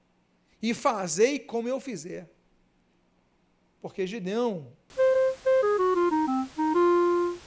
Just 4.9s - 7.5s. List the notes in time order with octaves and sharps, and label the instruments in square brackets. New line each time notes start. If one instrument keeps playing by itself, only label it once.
[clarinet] C5
C5
C5
G#4
F#4
F4
D#4
C4
D#4
F4